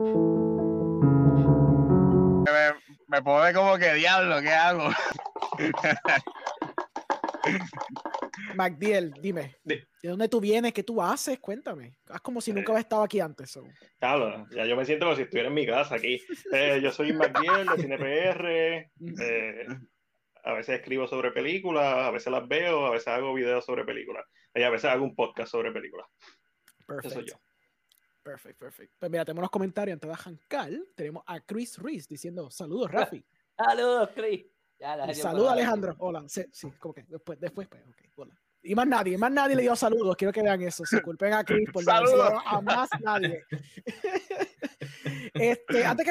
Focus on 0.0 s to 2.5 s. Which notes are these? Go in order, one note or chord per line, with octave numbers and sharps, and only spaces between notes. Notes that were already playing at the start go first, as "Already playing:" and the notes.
Already playing: A3
E3
A3
E4
E3
C#3
D2
D2
C#3
F#3
F#3